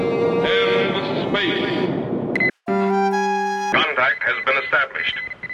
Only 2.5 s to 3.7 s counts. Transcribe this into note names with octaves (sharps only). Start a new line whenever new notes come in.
G3 F5
G5
G#5